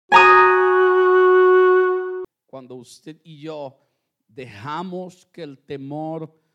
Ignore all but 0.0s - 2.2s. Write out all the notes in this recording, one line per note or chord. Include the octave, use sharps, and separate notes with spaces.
F#4 G#5 A#5 D#6